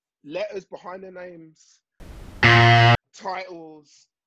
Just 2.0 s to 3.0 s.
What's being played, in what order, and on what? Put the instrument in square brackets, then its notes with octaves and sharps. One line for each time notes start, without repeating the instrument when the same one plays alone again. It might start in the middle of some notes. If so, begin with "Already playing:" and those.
[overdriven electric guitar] A#2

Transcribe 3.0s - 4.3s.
titles.